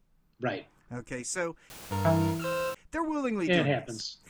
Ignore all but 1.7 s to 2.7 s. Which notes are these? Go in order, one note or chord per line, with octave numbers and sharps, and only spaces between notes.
G2 A#4
E3
C5 E6 F6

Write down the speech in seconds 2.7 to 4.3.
they're willingly It doing this. happens.